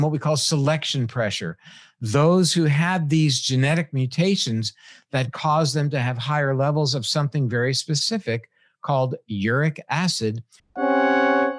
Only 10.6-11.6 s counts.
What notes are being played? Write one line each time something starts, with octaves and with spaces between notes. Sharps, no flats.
C4 C#4 G4 C#5 F#5